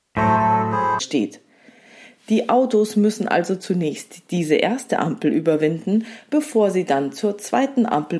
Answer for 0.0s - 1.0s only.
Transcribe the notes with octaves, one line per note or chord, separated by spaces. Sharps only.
A2 F#3 A3 A4 C5
A4
E4 G#4 C5